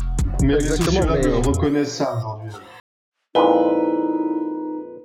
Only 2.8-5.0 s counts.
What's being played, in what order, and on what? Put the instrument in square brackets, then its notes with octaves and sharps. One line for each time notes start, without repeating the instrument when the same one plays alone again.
[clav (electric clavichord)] F2 A#2 G#3 [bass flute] D#4 [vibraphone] E4 [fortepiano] B4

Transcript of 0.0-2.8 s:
Mais les sociologues reconnaissent ça aujourd'hui,